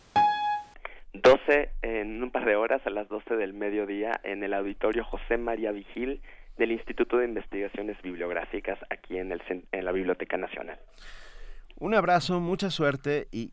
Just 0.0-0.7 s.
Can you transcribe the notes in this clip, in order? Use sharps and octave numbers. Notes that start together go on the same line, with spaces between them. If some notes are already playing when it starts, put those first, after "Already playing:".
G#5